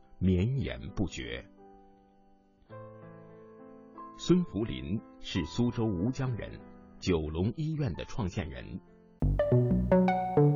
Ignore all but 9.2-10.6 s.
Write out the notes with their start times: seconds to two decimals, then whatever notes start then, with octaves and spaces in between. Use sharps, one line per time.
9.22 G1
9.39 D5
9.52 B2
9.71 B1
9.92 F#3
10.08 F#5
10.37 D3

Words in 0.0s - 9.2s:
绵延不绝。孙福林是苏州吴江人，九龙医院的创建人。